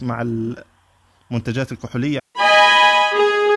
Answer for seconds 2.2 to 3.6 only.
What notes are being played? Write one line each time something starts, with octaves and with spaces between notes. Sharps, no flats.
D#5 G#5 B5
G#4